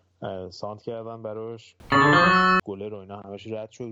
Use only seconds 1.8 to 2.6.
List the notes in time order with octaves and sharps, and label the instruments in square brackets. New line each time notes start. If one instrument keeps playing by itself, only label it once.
[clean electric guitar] C#3 [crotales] A6
[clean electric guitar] D3
[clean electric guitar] F3 [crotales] C#6
[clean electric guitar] F#3
[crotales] E6